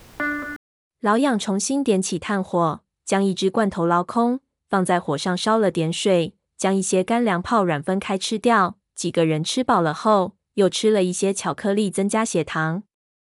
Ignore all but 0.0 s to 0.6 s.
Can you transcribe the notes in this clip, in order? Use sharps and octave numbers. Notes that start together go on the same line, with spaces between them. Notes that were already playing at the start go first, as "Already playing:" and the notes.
D4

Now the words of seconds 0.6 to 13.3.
老养重新点起炭火，将一只罐头捞空，放在火上烧了点水，将一些干粮泡软分开吃掉。几个人吃饱了后，又吃了一些巧克力，增加血糖。